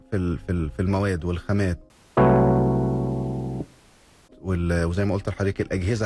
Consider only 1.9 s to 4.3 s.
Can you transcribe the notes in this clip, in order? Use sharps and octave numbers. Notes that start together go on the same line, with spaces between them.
C2 F#3 A3 B4 C#5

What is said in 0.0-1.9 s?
في في ال- في المواد والخامات